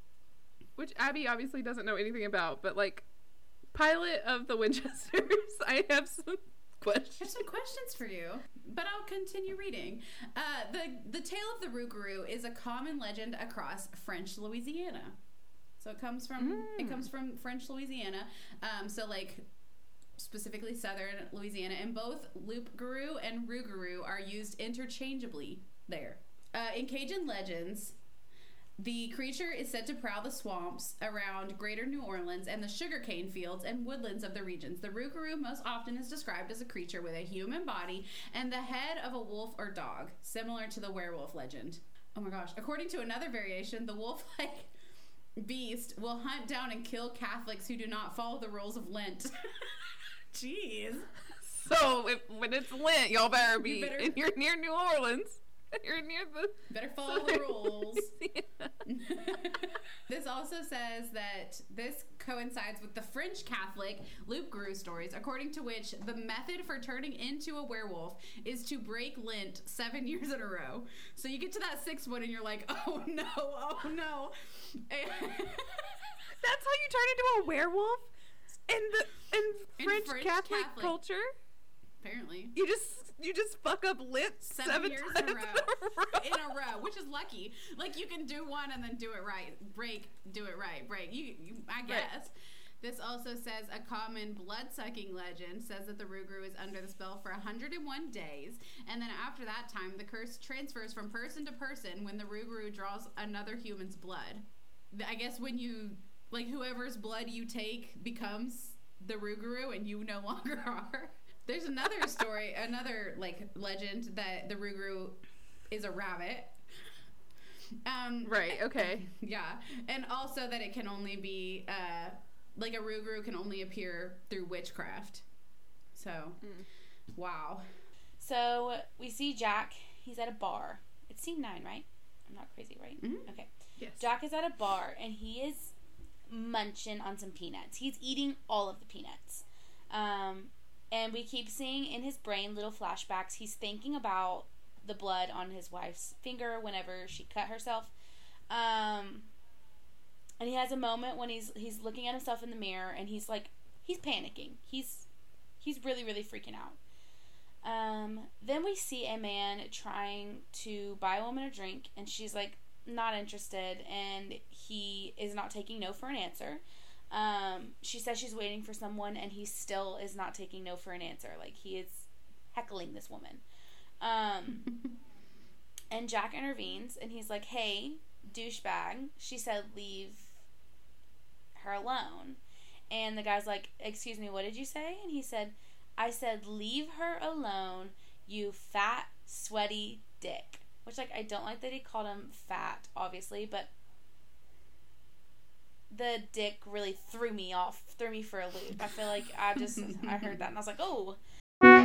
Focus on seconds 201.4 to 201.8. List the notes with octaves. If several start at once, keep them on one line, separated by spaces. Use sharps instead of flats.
B3 F#4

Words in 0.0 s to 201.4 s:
Which Abby obviously doesn't know anything about, but like, pilot of the Winchesters, I have some questions. I have some questions for you, but I'll continue reading. Uh, the The tale of the Rougarou is a common legend across French Louisiana. So it comes from it Mm. comes from French Louisiana. Um, so like specifically southern Louisiana, and both loup garou and rougarou are used interchangeably there. Uh, in Cajun legends, the creature is said to prowl the swamps around greater New Orleans and the sugarcane fields and woodlands of the regions. The rougarou most often is described as a creature with a human body and the head of a wolf or dog, similar to the werewolf legend. Oh my gosh. According to another variation, the wolf like beast will hunt down and kill Catholics who do not follow the rules of Lent. Jeez. So if, when it's Lent, y'all better be better- and you're near New Orleans. You're near the. Better follow the rules. this also says that this coincides with the French Catholic loup garou stories, according to which the method for turning into a werewolf is to break Lent seven years in a row. So you get to that sixth one and you're like, oh no, oh no. And- That's how you turn into a werewolf in the in In French, French Catholic, Catholic. culture. Apparently. You just you just fuck up Lent Seven, seven, years times in a row. in a row, which is lucky. Like you can do one and then do it right. Break, do it right. Break. You, you I guess. This also says a common blood sucking legend says that the Rugru is under the spell for 101 days, and then after that time, the curse transfers from person to person when the Rugru draws another human's blood. I guess when you, like, whoever's blood you take becomes the Rougarou and you no longer are. There's another story, another, like, legend that the Rougarou is a rabbit. Um, Right. Okay. yeah, and also that it can only be uh, like a Rugru can only appear through witchcraft. So, wow. So we see Jack. He's at a bar. It's scene nine, right? I'm not crazy, right? Mhm. Okay. Yes. Jack is at a bar and he is munching on some peanuts. He's eating all of the peanuts. Um, and we keep seeing in his brain little flashbacks. He's thinking about the blood on his wife's finger whenever she cut herself. Um, and he has a moment when he's he's looking at himself in the mirror and he's like he's panicking. He's he's really really freaking out. Um, then we see a man trying to buy a woman a drink, and she's like not interested, and he is not taking no for an answer. Um, she says she's waiting for someone, and he still is not taking no for an answer. Like he is heckling this woman. Um, and Jack intervenes, and he's like, "Hey, douchebag," she said, "Leave her alone." And the guy's like, "Excuse me, what did you say?" And he said, I said, leave her alone, you fat, sweaty dick. Which, like, I don't like that he called him fat, obviously, but the dick really threw me off, threw me for a loop. I feel like I just, I heard that and I was like, oh.